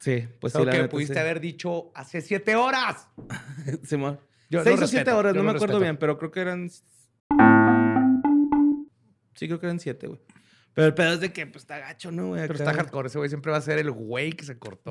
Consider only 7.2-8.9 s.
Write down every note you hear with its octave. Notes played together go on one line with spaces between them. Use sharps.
D4
A2 C4
B3
C4
D4
D4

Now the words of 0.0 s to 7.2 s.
Sí, pues sí, la que pudiste sí. haber dicho hace siete horas. Simón. Yo lo Seis o respeto, siete horas, no lo me acuerdo respeto. bien, pero creo que eran...